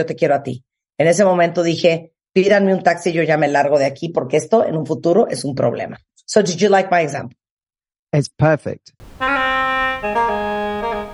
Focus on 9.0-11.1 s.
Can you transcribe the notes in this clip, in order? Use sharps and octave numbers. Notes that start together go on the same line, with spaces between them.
C4
C#4
C4
G#3
A#3
G#3
A#3
G#3